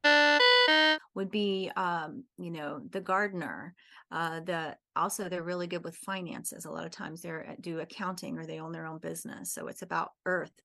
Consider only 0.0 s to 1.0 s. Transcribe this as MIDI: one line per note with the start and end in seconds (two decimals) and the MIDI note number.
0.04 0.38 62
0.39 0.67 71
0.68 0.93 63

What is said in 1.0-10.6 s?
would be um you know the gardener uh the also they're really good with finances. A lot of times they do accounting or they own their own business. So it's about earth.